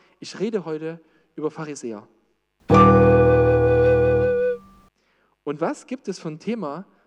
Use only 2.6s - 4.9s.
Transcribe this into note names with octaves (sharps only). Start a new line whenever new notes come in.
D#1 B4 D6